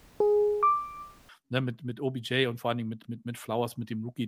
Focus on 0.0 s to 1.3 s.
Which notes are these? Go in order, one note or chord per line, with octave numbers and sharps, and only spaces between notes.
G#4
D6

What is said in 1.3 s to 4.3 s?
ne, mit, mit OBJ und vor allen Dingen mit, mit, mit Flowers, mit dem Rookie,